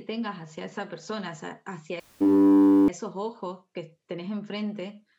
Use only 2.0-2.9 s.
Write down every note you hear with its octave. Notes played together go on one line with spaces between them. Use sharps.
G2